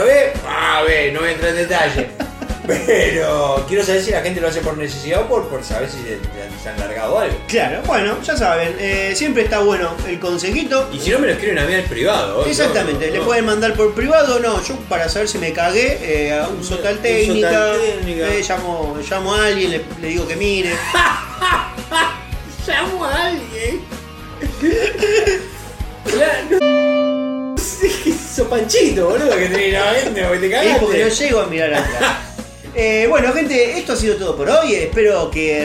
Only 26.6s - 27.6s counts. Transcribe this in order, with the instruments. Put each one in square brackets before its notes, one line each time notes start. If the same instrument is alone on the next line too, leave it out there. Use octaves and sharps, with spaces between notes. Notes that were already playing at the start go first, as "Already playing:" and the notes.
Already playing: [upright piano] C4 [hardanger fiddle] D5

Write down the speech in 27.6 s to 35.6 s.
sé qué hizo Panchito, boludo, que tenés la mente, porque te Es cagaste. porque no llego a mirar atrás. Eh, bueno, gente, esto ha sido todo por hoy. Espero que